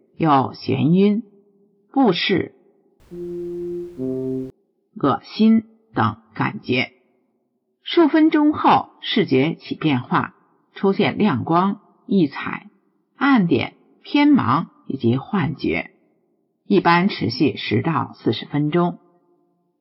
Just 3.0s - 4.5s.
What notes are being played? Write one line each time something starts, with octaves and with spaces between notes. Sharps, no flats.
F3
C3